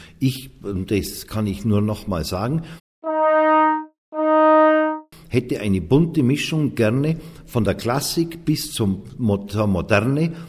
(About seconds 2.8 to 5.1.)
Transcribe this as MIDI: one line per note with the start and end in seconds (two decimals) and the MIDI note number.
3.05 3.79 63
4.13 4.93 63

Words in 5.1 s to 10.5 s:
hätte eine bunte Mischung gerne von der Klassik bis zur Moderne,